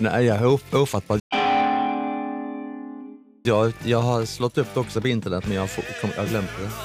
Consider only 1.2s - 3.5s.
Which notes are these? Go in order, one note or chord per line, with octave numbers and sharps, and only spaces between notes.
A3 C4 D4 G#4 F#5 G5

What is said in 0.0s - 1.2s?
Nej, jag är of- ofattbart.